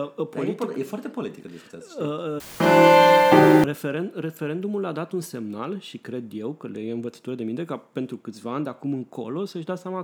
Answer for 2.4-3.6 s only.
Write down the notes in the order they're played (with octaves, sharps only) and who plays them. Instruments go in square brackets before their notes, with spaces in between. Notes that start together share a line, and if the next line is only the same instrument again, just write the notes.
[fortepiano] E3 F#3 [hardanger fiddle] D4 C5
[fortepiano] D#3 F#3 G4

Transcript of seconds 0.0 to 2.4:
uh, Dar e, politic, e foarte politică discuția asta. Uh,